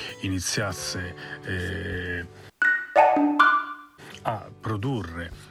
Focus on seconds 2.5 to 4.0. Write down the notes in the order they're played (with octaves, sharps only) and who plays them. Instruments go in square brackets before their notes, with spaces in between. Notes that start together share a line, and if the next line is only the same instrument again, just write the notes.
[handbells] F#6 A#6
D5 D#5 F#5 G#5 A5
D4
C6 D6 F6 F#6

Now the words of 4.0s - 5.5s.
a produrre